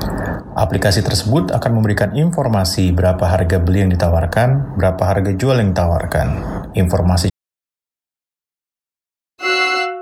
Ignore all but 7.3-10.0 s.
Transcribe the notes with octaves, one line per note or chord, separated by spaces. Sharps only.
F#4 F5 E6 F#6 C7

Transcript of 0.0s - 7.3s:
Aplikasi tersebut akan memberikan informasi berapa harga beli yang ditawarkan, berapa harga jual yang ditawarkan, informasi